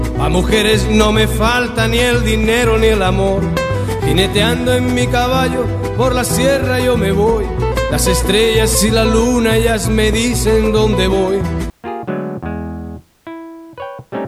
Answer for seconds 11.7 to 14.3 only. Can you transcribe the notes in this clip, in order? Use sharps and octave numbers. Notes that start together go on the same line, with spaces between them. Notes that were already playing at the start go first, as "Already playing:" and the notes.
A#3 F4 G4 G#4
D3 F#3 G#3 A3 B3
E2 G#3
E4
B4 C#5 G5
G3 A3 C4 C#4 D#4 G4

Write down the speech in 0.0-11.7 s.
A mujeres no me falta ni el dinero ni el amor. Jineteando en mi caballo por la sierra yo me voy. Las estrellas y la luna ellas me dicen dónde voy.